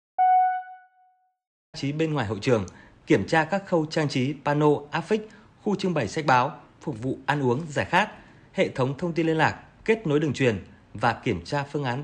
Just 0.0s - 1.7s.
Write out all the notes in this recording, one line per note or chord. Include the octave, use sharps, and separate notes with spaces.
F#5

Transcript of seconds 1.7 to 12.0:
trí bên ngoài hội trường, kiểm tra các khâu trang trí pano, áp phích, khu trưng bày sách báo, phục vụ ăn uống, giải khát, hệ thống thông tin liên lạc, kết nối đường truyền và kiểm tra phương án